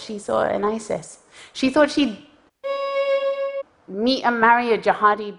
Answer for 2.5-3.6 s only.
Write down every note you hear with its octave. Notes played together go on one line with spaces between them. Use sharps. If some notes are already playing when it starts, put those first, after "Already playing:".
C#5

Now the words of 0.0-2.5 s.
she saw in ISIS. She thought she'd